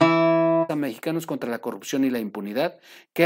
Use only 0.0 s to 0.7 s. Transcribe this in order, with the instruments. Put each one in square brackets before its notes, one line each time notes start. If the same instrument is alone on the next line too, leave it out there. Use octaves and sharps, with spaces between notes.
[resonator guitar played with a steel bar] E3 E4